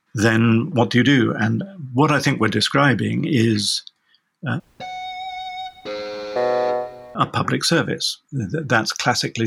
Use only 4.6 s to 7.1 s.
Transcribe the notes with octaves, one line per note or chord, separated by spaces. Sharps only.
F#5
G#4 C5
B2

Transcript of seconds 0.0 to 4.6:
then what do you do? And what I think we're describing is uh,